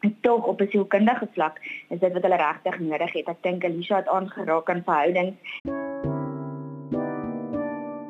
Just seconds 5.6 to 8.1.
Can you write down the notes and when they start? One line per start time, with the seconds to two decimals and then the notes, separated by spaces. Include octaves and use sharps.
5.65 C#4 E4 C#5
6.04 D3 C4 E4 G4 A#4
6.92 B3 D#4 E4 G4 B4 D5
7.24 A#3
7.53 D4 D5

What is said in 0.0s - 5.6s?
tog op 'n sielkundige vlak is dit wat hulle regtig nodig het. Ek dink Alicia het aangeraak aan verhoudings